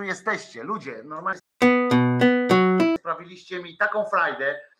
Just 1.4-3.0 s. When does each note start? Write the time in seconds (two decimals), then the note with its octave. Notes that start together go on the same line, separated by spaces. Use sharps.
1.62 B3
1.91 B2
2.21 B3
2.51 F#3
2.80 E4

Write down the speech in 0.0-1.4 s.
jesteście. Ludzie, normalnie